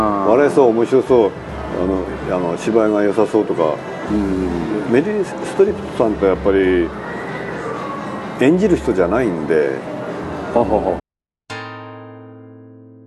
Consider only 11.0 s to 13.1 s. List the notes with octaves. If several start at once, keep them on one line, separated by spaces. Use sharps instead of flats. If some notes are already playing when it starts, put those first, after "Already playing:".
A2 C4 D#4 A#4 G#5 A5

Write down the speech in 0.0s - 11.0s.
笑えそう面白そうあのあの芝居が良さそうとか。うん。メリル・ストリープさんってやっぱり演じる人じゃないんで、はははは。